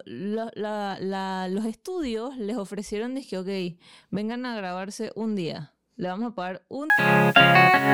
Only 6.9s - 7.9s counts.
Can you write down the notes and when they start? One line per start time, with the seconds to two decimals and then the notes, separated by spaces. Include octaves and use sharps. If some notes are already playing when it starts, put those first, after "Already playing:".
Already playing: G#5
6.98 C#3 F3 G#3 C#4
7.36 C#3 F3 G#3 C#4 F5
7.55 F#4
7.74 C#3 G#3 C#4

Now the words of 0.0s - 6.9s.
los estudios les ofrecieron, dije, ok, vengan a grabarse un día, le vamos a pagar un